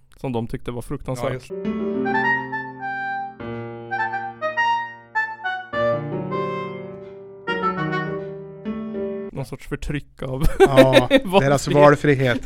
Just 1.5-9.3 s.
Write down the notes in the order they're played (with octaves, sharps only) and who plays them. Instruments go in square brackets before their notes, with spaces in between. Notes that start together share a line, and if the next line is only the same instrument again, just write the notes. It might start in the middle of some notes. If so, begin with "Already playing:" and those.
Already playing: [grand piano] F#3 G3
A3
G3
C3
[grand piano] C3 [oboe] G5
[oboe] A5
A#5
A5
G5
[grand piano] A#2
[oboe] G5
A5
G5
D#5
A#5
A5
F#5
[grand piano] A#2 [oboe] D5
[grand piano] D3
F#3
[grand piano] G3 [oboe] C5
[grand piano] F#3 [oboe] A#4
[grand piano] F#3 [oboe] A4
[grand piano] D#3 [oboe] F#4
[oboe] F#4
[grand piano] G3
A3
G3